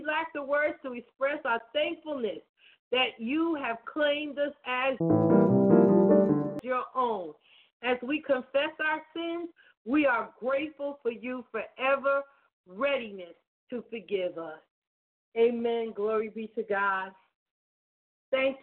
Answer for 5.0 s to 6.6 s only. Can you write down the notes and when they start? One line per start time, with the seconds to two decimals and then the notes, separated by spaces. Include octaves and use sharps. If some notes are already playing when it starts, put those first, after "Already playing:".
Already playing: E3
5.10 A2
5.30 G3 A#3 E4
5.49 C3 G3
5.70 F3 A#3 E4
5.89 F3
6.09 A3 D4
6.29 D3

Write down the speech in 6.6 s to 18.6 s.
your own. As we confess our sins, we are grateful for you forever readiness to forgive us. Amen. Glory be to God. Thank